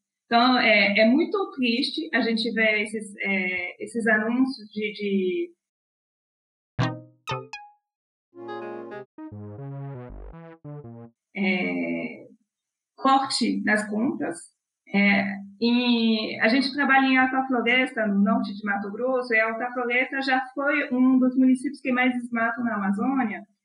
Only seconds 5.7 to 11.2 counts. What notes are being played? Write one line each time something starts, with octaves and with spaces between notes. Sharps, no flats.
B2 E3 C4 D#4
C3 A4 D#6
G#5
A#2 C#4 F4
G#4
G#3
C3 G#3 G4
D#4
G#2
C#3
B2
G1
E3
D3
A#2